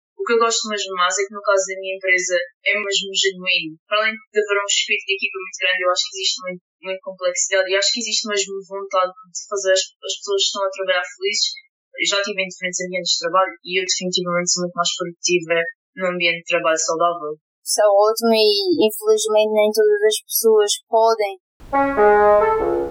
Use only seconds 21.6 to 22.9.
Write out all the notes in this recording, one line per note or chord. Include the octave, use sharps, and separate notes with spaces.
C#4
G#3
A4
C#2